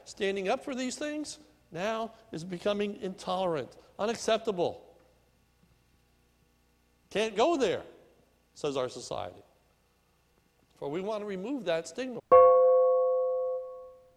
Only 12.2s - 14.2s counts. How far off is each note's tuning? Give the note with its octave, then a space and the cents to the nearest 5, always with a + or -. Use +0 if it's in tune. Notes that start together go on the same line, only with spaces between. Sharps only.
C5 -35 F5 +0 C#6 +0